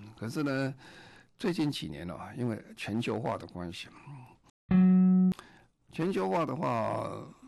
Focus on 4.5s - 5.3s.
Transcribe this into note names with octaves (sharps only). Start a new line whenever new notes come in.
F#3